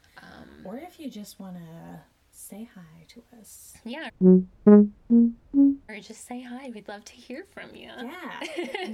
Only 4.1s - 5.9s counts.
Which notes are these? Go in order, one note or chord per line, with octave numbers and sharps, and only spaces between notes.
F#3
G#3
A#3
C#4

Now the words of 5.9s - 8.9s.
or just say hi. We'd love to hear from you. Yeah. and